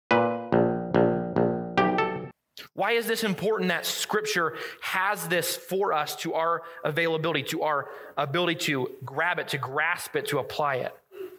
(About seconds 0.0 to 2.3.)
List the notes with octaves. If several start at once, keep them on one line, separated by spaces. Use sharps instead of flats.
A#2 B4
A#1
A#1
A#1
B1 G4
A4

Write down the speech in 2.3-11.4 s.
Why is this important that scripture has this for us to our availability, to our ability to grab it, to grasp it, to apply it?